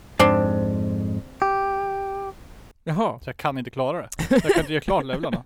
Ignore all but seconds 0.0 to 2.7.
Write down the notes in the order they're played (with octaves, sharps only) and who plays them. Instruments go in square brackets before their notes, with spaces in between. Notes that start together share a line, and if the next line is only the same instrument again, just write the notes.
[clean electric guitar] F2 G#2 [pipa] C4 D4
[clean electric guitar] G4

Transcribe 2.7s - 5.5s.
Jaha. Så jag kan inte klara det. Jag kan inte göra klart levlarna.